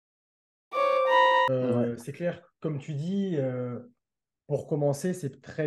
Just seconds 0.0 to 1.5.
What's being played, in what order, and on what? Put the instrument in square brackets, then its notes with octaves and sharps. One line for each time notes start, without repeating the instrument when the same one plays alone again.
[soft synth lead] C5 [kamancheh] C#5 D6
[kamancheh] A#5 B5